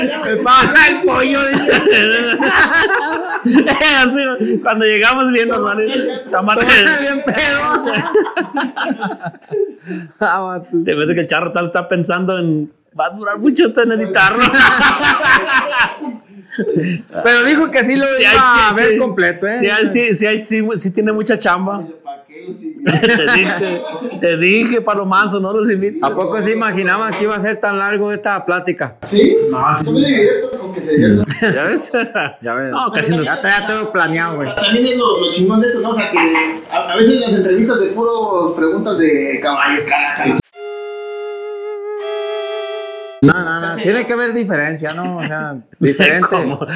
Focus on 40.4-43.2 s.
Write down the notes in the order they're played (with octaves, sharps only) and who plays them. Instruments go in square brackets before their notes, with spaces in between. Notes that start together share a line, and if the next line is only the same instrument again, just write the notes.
[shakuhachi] G#4 [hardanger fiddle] F5
[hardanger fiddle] G4 E5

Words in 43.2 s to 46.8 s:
No, no, no. Tiene que haber diferencia, ¿no? O sea, De diferente. cómo,